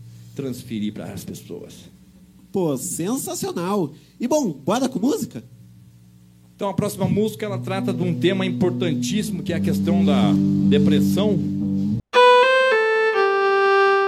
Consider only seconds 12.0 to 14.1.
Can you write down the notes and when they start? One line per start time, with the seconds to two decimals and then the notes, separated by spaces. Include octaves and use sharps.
12.14 B4
12.43 C5
12.71 A4
13.15 G4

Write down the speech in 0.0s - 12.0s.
transferir para as pessoas. Pô, sensacional. E bom, bora com música? Então a próxima música ela trata de um tema importantíssimo que é a questão da depressão.